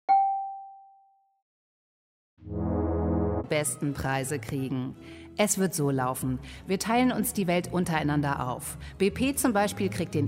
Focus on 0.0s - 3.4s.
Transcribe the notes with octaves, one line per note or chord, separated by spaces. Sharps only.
G5
E2 G#2